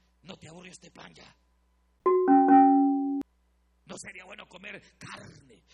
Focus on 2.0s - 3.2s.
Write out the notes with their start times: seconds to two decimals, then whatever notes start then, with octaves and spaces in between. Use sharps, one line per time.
2.06 F#4
2.28 C#4
2.49 C#4